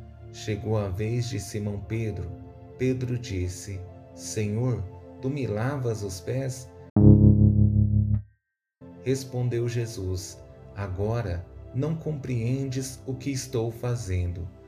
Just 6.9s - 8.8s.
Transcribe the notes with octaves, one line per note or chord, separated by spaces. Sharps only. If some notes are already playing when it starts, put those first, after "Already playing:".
C#2 G#2